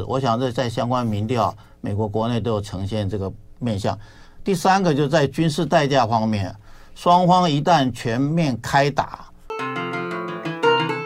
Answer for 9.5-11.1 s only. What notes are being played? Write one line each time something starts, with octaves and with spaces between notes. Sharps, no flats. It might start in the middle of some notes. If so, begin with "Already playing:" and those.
Already playing: A4
C3
F3
F3
A2
E3
E3
C3 A#4
E3
A4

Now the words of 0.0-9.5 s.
我想这在相关民调，美国国内都有呈现这个面向。第三个就在军事代价方面。双方一旦全面开打，